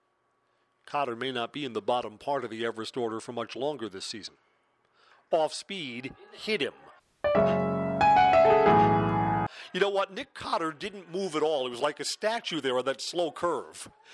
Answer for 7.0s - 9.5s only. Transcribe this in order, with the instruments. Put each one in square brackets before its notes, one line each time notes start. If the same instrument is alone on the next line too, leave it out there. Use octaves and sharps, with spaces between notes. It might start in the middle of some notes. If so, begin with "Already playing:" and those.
[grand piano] D5
F#1 F#2 C#3 G#3 C#4 E5
G#5
F#5
E5
A4
G#4
B1 A2 E3 G#4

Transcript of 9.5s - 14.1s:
You know what? Nick Cotter didn't move at all. He was like a statue there on that slow curve.